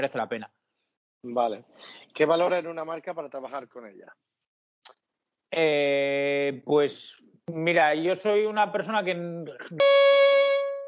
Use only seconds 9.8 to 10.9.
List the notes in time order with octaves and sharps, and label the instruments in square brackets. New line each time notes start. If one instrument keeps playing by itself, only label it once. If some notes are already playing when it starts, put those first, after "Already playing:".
Already playing: [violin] C#5